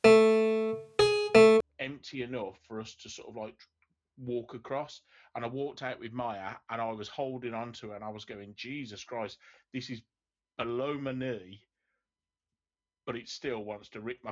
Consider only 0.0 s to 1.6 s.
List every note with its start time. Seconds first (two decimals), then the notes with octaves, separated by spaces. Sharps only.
0.04 A3
0.99 G#4
1.35 A3